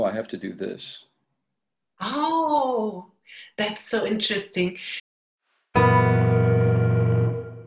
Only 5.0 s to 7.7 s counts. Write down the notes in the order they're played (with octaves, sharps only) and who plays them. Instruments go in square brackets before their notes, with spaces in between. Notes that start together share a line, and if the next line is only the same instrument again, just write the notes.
[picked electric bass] F#2 E3 [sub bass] A#2 [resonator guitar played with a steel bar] B3 [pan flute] A#4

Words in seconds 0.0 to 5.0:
I have to do this. Oh, that's so interesting.